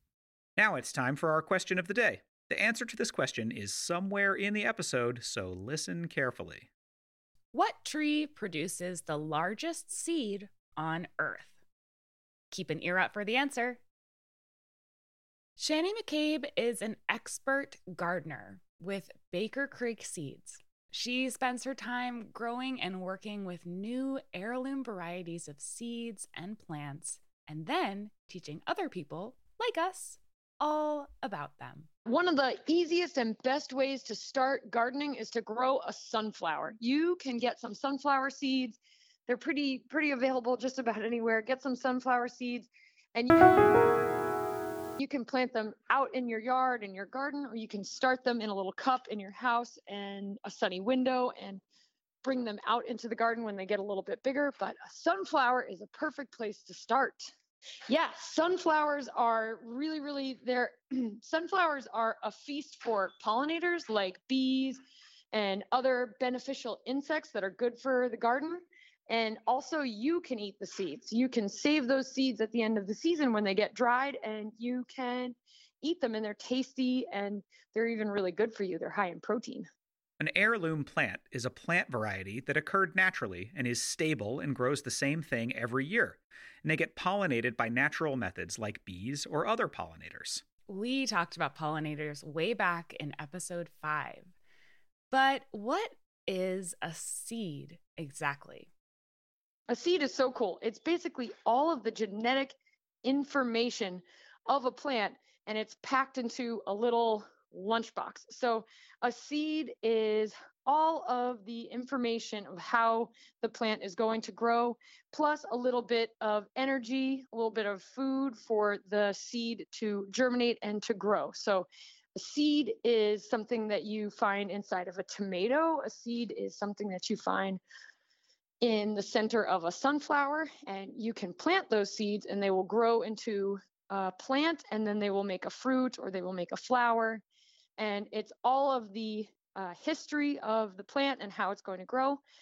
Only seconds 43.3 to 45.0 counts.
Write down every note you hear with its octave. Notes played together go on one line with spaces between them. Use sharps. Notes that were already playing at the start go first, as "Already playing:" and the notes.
Already playing: E4
F#4
G#4
A#4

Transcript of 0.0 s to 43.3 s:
Now it's time for our question of the day. The answer to this question is somewhere in the episode, so listen carefully. What tree produces the largest seed on Earth? Keep an ear out for the answer. Shannie McCabe is an expert gardener with Baker Creek Seeds. She spends her time growing and working with new heirloom varieties of seeds and plants, and then teaching other people, like us, all about them. One of the easiest and best ways to start gardening is to grow a sunflower. You can get some sunflower seeds. They're pretty pretty available just about anywhere. Get some sunflower seeds and